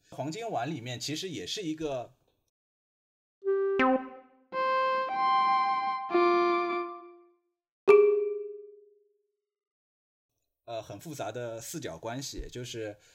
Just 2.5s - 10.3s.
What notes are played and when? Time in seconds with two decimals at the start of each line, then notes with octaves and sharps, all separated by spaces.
3.45 G4
3.79 C4
4.54 C5
5.12 G5 C6
6.10 F4 D6
7.88 G4 G#4 D7